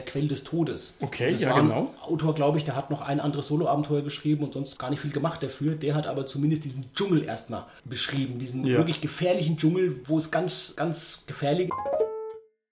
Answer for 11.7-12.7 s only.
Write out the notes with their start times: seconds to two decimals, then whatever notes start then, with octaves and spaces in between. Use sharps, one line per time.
11.71 C6
11.78 G#5
11.85 C#5
11.93 D#5
12.00 A4